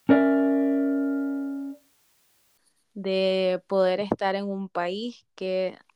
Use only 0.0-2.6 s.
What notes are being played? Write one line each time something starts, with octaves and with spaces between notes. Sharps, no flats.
C#4 A#4 D5 E5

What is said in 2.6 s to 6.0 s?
de poder estar en un país que